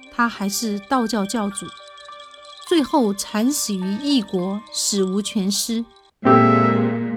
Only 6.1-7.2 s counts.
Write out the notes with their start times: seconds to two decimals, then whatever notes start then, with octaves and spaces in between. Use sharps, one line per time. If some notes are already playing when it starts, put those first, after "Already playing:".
6.25 A#2 G#3 C4 G4 A4 E5